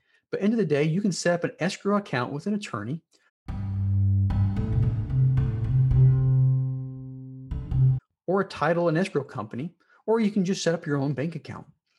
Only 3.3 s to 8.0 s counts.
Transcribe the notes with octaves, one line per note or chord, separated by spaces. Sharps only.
G2
G2
A2
C3
D3
C3
A2
C3
C3
D3
C3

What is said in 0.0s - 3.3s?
But end of the day, you can set up an escrow account with an attorney